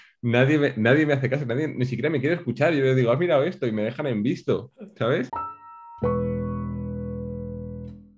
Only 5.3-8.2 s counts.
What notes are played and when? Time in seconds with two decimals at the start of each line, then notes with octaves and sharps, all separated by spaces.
5.33 A#5 E6
6.02 E1 B4 C#6